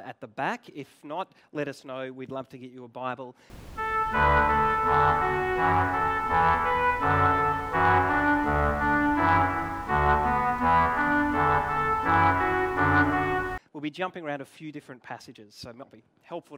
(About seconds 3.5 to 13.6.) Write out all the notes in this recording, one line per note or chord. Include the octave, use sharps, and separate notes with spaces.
A4
D2 D3 B4
A4
E2 D3 A4
F#4
F#2 E3
A4
E2 E3 A4
B4
F#2 D3 A4
F#2 E3 F#4
D4
D2 D3
D4
F#2 E3 E4
D2 D3 F#4
B3
E2 E3 B3
D4
E2 D3 A4
A4
F#2 E3 E4
F#4
F#2 D3 D4
F#4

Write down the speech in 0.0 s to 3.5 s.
at the back. If not, let us know. We'd love to get you a Bible.